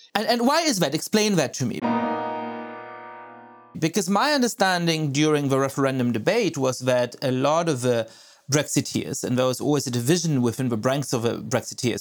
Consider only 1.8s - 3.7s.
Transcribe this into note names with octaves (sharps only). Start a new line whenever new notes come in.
A#2 A#3 B3 D#4 A#5